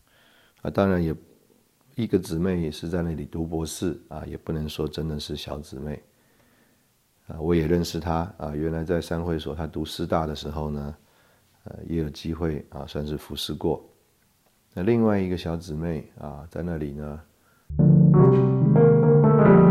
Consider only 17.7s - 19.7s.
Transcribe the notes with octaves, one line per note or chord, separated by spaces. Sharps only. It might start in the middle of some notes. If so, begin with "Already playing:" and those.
Already playing: D2
D3 F3 A3 D4
F#3
C3 G3
D#3 G#3
A#3
D3 A#3
A3
G#3
F3 G3 A#3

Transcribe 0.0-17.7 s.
啊，当然也一个姊妹也是在那里读博士，啊，也不能说真的是小姊妹，啊，我也认识她，啊，原来在三会所她读师大的时候呢，呃，也有机会啊，算是服侍过。那另外一个小姊妹啊，在那里呢，